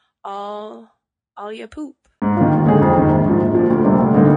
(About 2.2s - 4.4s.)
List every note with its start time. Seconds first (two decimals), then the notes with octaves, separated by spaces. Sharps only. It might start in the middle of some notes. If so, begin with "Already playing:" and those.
2.22 G#2
2.37 D#3 A#3 F4
2.52 D#2
2.65 D3 G#3 D#4 G#4
2.81 F2
2.96 D#3 G#3
3.10 A#1
3.26 G#2 F3
3.40 A#1
3.55 A#2 F3
3.70 D2
3.85 C3 G3 A#3 D4
3.99 D2
4.14 D3 G3 A#3 D#4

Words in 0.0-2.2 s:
all all your poop.